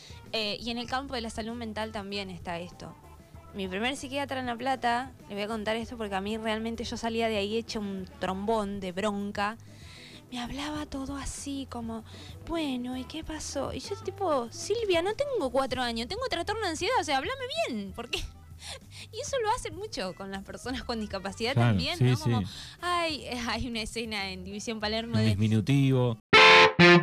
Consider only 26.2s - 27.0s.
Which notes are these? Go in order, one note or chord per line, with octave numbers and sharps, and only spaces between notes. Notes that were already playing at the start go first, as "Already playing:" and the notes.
A4 C5
F3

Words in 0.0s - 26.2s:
Eh, y en el campo de la salud mental también está esto mi primer psiquiatra en La Plata, le voy a contar esto porque a mí realmente yo salía de ahí hecho un trombón de bronca. Me hablaba todo así, como, bueno, ¿y qué pasó? Y yo tipo, Silvia, no tengo cuatro años, tengo trastorno de ansiedad, o sea, háblame bien, ¿por qué? Y eso lo hacen mucho con las personas con discapacidad también, ¿no? Como, ay, hay una escena en División Palermo de. Disminutivo.